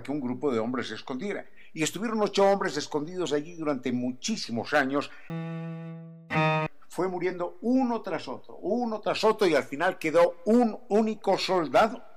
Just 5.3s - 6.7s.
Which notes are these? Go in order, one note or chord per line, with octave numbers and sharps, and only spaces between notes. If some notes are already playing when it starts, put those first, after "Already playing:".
Already playing: E3
D#3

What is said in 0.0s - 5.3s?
que un grupo de hombres se escondiera. Y estuvieron ocho hombres escondidos allí durante muchísimos años